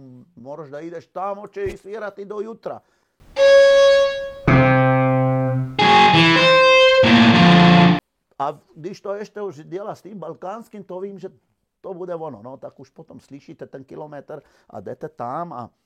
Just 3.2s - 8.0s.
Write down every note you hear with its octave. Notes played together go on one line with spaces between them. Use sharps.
C#5
C3
F#3 G#4
E3
C5
A2 A#3
D3 F3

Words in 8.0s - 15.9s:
A když to ještě už dělá s tím balkánským, to vím, že to bude ono. No, tak už potom slyšíte ten kilometr a jdete tam a